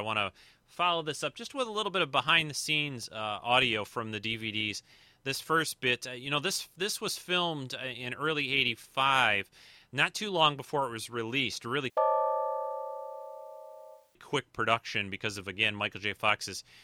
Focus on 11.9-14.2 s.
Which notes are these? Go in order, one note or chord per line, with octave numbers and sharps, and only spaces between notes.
C5 C#5 D#5 A5 D6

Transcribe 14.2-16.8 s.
quick production because of again Michael J. Fox's